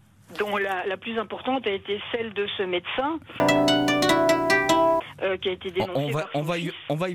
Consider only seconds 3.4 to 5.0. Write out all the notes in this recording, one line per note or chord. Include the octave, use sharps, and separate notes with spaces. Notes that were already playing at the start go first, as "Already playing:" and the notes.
Already playing: C3 F#3 B3 D4 D5
E5
F#5
D5
F#4
E4
E4
G4
E4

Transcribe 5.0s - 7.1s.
euh, qui a été dénoncé On, va, par son on, va y, on va y